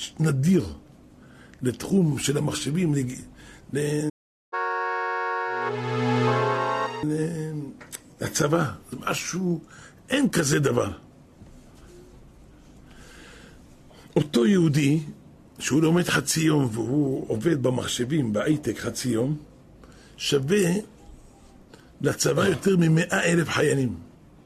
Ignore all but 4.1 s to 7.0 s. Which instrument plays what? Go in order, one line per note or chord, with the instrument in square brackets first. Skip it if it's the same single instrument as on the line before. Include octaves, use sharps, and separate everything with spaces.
[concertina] F#4 A#4 C#5
[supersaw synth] B2 G#4 A4
[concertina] A3 C#4 C5 [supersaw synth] A#5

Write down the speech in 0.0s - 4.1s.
נדיר לתחום של המחשבים,